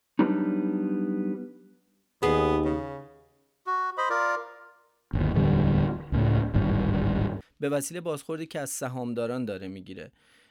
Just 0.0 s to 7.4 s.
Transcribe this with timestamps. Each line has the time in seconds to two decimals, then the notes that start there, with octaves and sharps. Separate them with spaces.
0.19 F#3 G3 B3 D4 D#4
2.23 D#2 B3 G#4
2.65 C#3
3.67 F#4
3.98 C5 D#5 B5
4.10 F4 A#4 D5
5.13 G1 D#2
5.35 D1 E2 D3 G3
6.12 C#2 A2
6.54 D1 G#1 G2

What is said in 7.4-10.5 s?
به وسیله بازخوردی که از سهامداران داره می‌گیره.